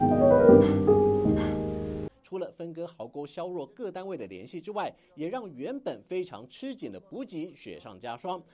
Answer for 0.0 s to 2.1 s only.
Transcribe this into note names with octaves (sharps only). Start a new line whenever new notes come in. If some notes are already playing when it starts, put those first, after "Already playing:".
Already playing: G#1 G#2 D#3 G#3 B3 G5
D#5
C#5
B4
A#4
G#1 G2 G3 G4
G#4
D#2 D#3 G#3